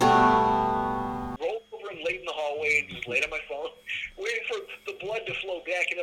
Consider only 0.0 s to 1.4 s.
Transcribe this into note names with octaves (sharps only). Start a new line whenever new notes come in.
B2 G3 A3 B3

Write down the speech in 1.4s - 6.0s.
rolled over and laid in the hallway and just laid on my phone, waiting for the blood to flow back into